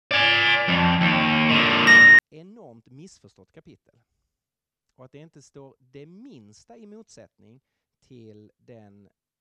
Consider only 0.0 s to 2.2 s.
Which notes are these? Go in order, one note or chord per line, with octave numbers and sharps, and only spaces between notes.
D5 G#5
F2
D#2
A#2 D3
A#6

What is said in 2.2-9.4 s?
enormt missförstått kapitel. Och att det inte står det minsta i motsättning till den,